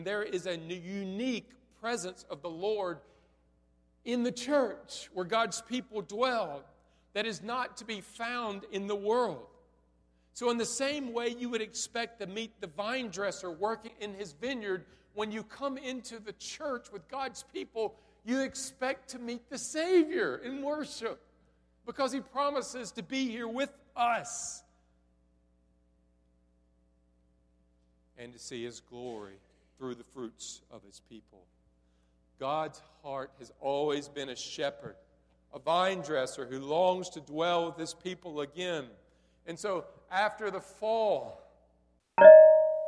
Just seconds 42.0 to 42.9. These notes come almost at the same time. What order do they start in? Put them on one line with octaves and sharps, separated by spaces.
A#5 D5 D#5